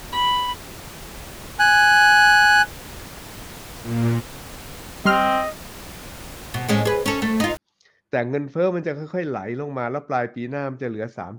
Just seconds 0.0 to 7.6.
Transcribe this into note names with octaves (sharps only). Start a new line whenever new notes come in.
B5
G#5 F#6
A#2
G3 C4 D#5 C6 F6
B2
A2 G#3 C#4
G#4 B4
C#4 A4
A3
D#4 F4